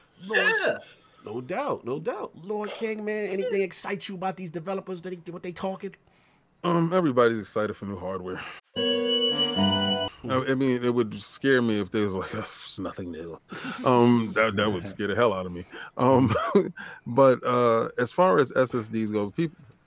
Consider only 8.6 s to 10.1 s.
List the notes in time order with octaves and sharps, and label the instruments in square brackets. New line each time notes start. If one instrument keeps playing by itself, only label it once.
[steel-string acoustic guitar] B3 [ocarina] A#4 [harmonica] C#5 [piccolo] F#7
[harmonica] D3 A#3
[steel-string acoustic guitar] G2 A#5 [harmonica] B4 F#5 [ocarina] E5
[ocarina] E5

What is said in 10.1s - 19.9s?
I, I mean, it would scare me if there was like, "Ugh, it's nothing new. Um, that that would scare the hell out of me. Um, but uh, as far as SSDs goes, people,